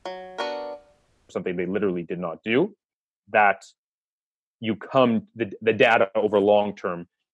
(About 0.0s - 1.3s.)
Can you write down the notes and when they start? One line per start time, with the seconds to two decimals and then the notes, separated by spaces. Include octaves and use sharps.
0.05 F#3
0.38 B3 D4 F#4 A#4